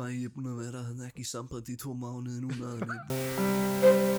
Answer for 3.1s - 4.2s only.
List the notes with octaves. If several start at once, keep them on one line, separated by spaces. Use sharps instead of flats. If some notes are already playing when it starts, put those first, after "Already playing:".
Already playing: C3
G3
G3 C5